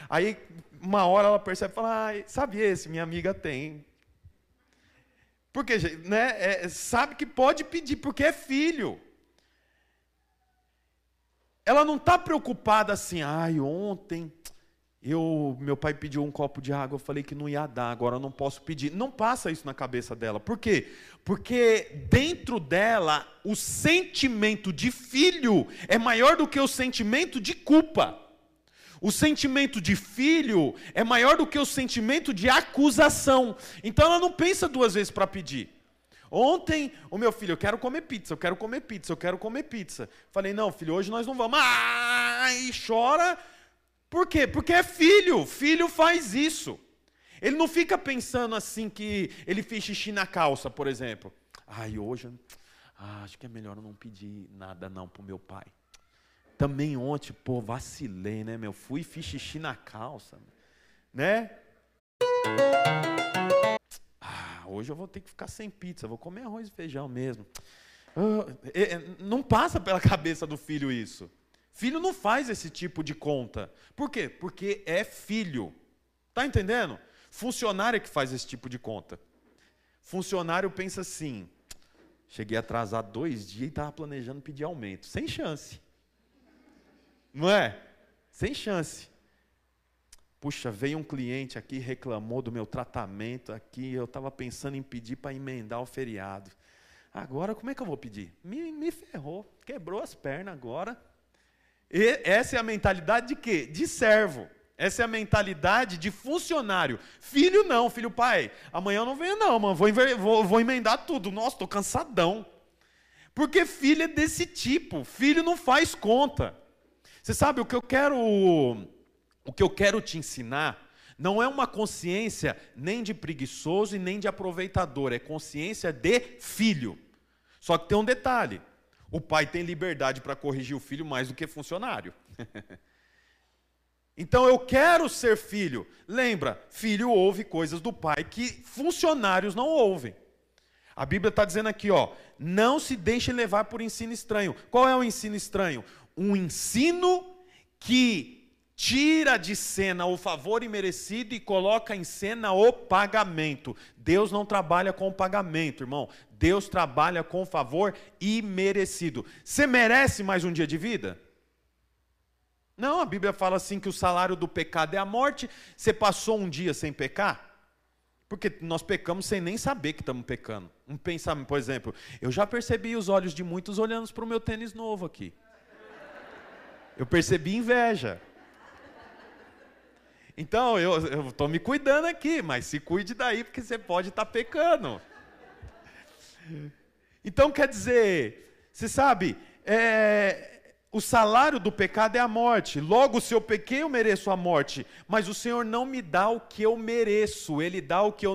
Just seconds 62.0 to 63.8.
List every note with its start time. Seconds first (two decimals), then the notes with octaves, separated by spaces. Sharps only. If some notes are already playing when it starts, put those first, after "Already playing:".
62.21 B4
62.44 A2
62.58 C#4
62.73 F5
62.85 D#3
63.03 E4
63.18 F5
63.34 F#3
63.50 C#5
63.63 A3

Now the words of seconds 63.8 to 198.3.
Ah, hoje eu vou ter que ficar sem pizza, vou comer arroz e feijão mesmo. Ah, é, é, não passa pela cabeça do filho isso. Filho não faz esse tipo de conta. Por quê? Porque é filho. Tá entendendo? Funcionário é que faz esse tipo de conta. Funcionário pensa assim: cheguei atrasado dois dias e estava planejando pedir aumento. Sem chance. Não é? Sem chance. Puxa, veio um cliente aqui, reclamou do meu tratamento aqui, eu estava pensando em pedir para emendar o feriado. Agora, como é que eu vou pedir? Me, me ferrou, quebrou as pernas agora. E essa é a mentalidade de quê? De servo. Essa é a mentalidade de funcionário. Filho não, filho pai. Amanhã eu não venho não, mano. Vou, vou, vou emendar tudo. Nossa, estou cansadão. Porque filho é desse tipo. Filho não faz conta. Você sabe o que eu quero, o que eu quero te ensinar não é uma consciência nem de preguiçoso e nem de aproveitador, é consciência de filho. Só que tem um detalhe: o pai tem liberdade para corrigir o filho mais do que funcionário. então eu quero ser filho. Lembra, filho ouve coisas do pai que funcionários não ouvem. A Bíblia está dizendo aqui, ó, não se deixe levar por ensino estranho. Qual é o ensino estranho? Um ensino que tira de cena o favor imerecido e coloca em cena o pagamento. Deus não trabalha com pagamento, irmão. Deus trabalha com favor imerecido. Você merece mais um dia de vida? Não, a Bíblia fala assim que o salário do pecado é a morte. Você passou um dia sem pecar? Porque nós pecamos sem nem saber que estamos pecando. Um pensamento, por exemplo, eu já percebi os olhos de muitos olhando para o meu tênis novo aqui. Eu percebi inveja. Então, eu estou me cuidando aqui, mas se cuide daí, porque você pode estar tá pecando. Então, quer dizer, você sabe, é, o salário do pecado é a morte. Logo, se eu pequei, eu mereço a morte. Mas o Senhor não me dá o que eu mereço, Ele dá o que eu